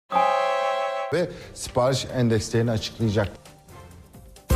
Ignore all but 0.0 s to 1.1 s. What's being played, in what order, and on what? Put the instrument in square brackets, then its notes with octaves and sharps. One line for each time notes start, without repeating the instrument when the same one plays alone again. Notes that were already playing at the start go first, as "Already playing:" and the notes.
[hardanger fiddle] C5 [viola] C#5 E5 [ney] G5 [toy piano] G#5 D#6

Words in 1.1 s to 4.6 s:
ve sipariş endekslerini açıklayacak.